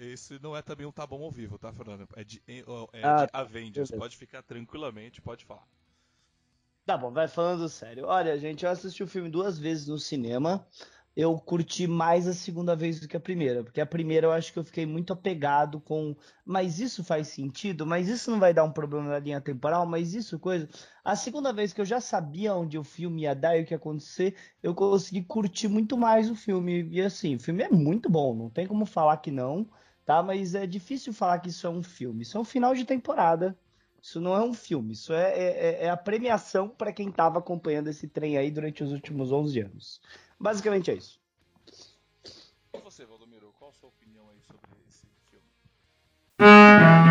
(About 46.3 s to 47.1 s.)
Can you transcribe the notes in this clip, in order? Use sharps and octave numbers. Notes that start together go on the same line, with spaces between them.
G#3
E3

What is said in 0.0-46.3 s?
Esse não é também um tá bom ao vivo, tá, Fernando? É de, é ah, de Avengers, pode ficar tranquilamente, pode falar. Tá bom, vai falando sério. Olha, gente, eu assisti o filme duas vezes no cinema eu curti mais a segunda vez do que a primeira, porque a primeira eu acho que eu fiquei muito apegado com, mas isso faz sentido, mas isso não vai dar um problema na linha temporal, mas isso coisa. A segunda vez que eu já sabia onde o filme ia dar e o que ia acontecer, eu consegui curtir muito mais o filme. E assim, o filme é muito bom, não tem como falar que não, tá? Mas é difícil falar que isso é um filme. Isso é um final de temporada. Isso não é um filme, isso é, é, é a premiação para quem estava acompanhando esse trem aí durante os últimos 11 anos. Basicamente é isso. E você, Valdomiro, qual a sua opinião aí sobre esse filme?